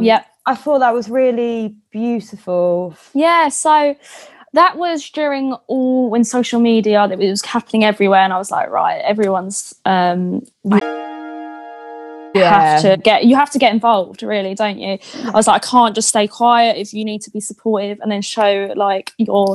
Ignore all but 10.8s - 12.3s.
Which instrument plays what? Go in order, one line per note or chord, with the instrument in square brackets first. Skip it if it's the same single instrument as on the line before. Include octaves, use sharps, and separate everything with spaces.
[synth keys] D#4 A#4 F5 G#5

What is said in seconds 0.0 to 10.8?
yeah. I thought that was really beautiful. Yeah so that was during all when social media that was happening everywhere and i was like right everyone's um i